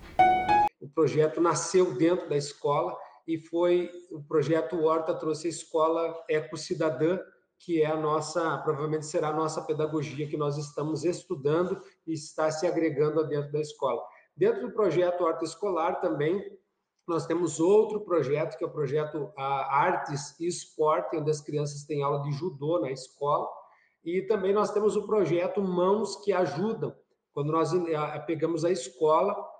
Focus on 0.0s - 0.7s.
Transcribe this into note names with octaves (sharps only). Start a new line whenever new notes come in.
F#5
G#5